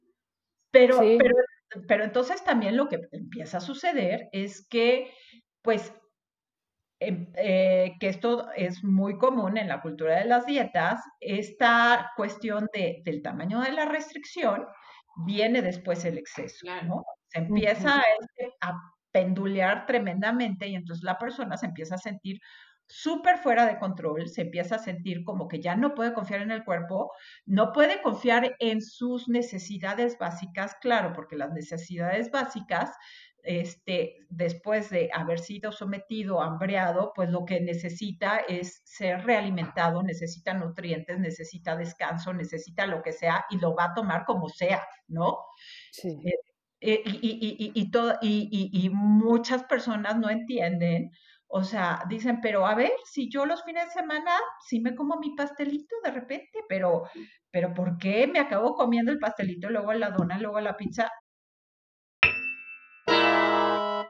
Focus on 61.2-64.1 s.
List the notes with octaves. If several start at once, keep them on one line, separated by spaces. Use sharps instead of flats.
E7
A#2 G#3 E4 A#4 E5 B5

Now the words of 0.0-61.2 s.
Pero, pero, pero entonces también lo que empieza a suceder es que, pues, em, eh, que esto es muy común en la cultura de las dietas, esta cuestión de, del tamaño de la restricción viene después el exceso, ¿no? Se empieza este, a pendulear tremendamente y entonces la persona se empieza a sentir súper fuera de control, se empieza a sentir como que ya no puede confiar en el cuerpo, no puede confiar en sus necesidades básicas, claro, porque las necesidades básicas, este, después de haber sido sometido, hambreado, pues lo que necesita es ser realimentado, necesita nutrientes, necesita descanso, necesita lo que sea y lo va a tomar como sea, ¿no? Sí. Eh, eh, y, y, y, y muchas personas no entienden o sea, dicen, pero a ver, si yo los fines de semana sí me como mi pastelito de repente, pero, pero ¿por qué me acabo comiendo el pastelito, luego la dona, luego la pizza?